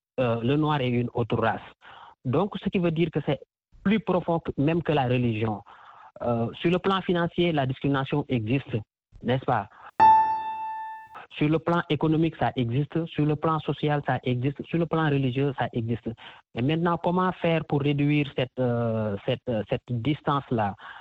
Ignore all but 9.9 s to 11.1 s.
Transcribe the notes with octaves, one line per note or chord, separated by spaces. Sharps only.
A5